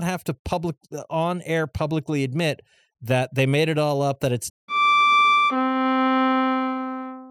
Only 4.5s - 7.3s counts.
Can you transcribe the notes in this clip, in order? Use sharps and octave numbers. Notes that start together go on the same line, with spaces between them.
D6
C4